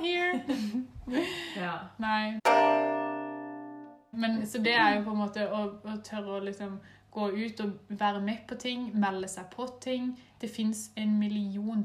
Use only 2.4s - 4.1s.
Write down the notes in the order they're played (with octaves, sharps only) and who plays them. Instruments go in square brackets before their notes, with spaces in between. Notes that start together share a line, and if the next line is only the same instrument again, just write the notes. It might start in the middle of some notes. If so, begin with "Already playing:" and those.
[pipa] C3 A#3 D4